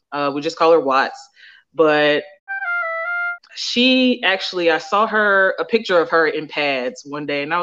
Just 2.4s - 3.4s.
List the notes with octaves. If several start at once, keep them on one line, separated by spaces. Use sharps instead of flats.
G5
G5
F5
E5
F5